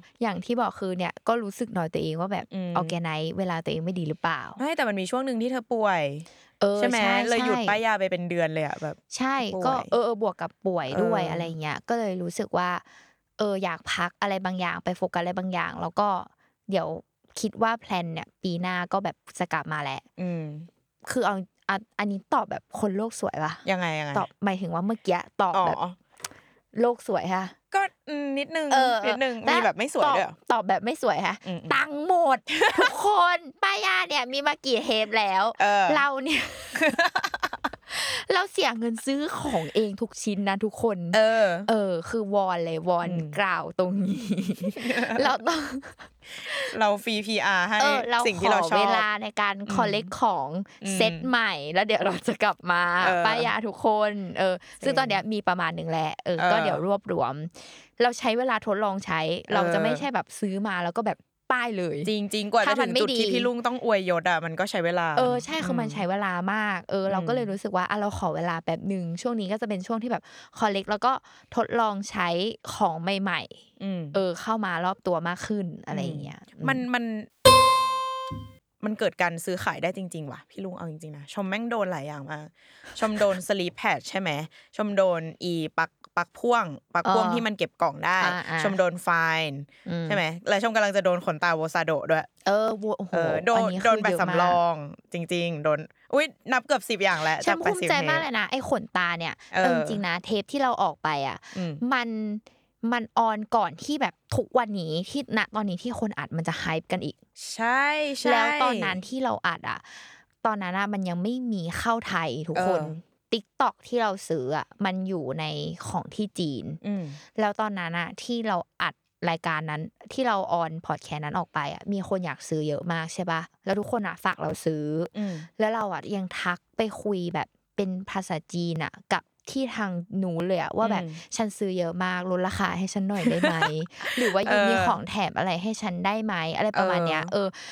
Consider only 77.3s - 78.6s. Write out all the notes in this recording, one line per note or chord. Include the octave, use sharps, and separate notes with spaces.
C5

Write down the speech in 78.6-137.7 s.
มันเกิดการซื้อขายได้จริง ๆ ว่ะ พี่ลุงเอาจริง ๆ นะ ชมแม่งโดนหลายอย่างมากชมโดนสลีปแพดใช่ไหมชมโดนอีปักปักพ่วงปักพ่วงอ๋อที่มันเก็บกล่องได้อ่าอ่าชมโดนไฟน์อืมใช่ไหมแล้วชมกำลังจะโดนขนตาโวซาโดะด้วย เออโวโอ้โหเออโดนอัคือโดนแบบเยอะมากสำรองจริง ๆ โดน อุ้ยนับเกือบสิบอย่างแล้วฉันจากภูมิใจ80มากเลยนะไอ้ขนตาเนี่ยเออเออจริงๆนะ เทปที่เราออกไปอะอืมมัน มันออนก่อนที่แบบทุกวันนี้ที่ณตอนนี้ที่คนอัดมันจะไฮป์กันอีกใช่ใช่แล้วตอนนั้นที่เราอัดอะ ตอนนั้นอะมันยังไม่มีเข้าไทยทุกคนเออ TikTok ที่เราซื้ออะมันอยู่ใน ของที่จีนอืมแล้วตอนนั้นอะที่เราอัดรายการนั้น ที่เรา on พอดแคสต์นั้นออกไปอะมีคนอยากซื้อเยอะมากใช่ปะแล้วทุกคนอะฝากเราซื้อ ออืมแล้วเราอะยังทักไปคุยแบบเป็นภาษาจีนอะกับ ที่ทางหนูเลยอะว่าแบบอืมฉันซื้อเยอะมากลดราคาให้ฉันหน่อยได้ไหมหรือว่ายูเออมีของแถมอะไรให้ฉันได้ไหมอะไรประมาณเนี้ยเออ